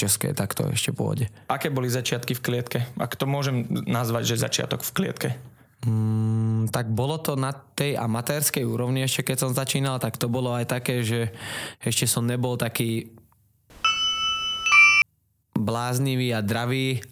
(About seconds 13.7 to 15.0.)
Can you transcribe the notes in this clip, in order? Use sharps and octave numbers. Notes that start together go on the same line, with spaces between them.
E6 E7
E7
D6 D7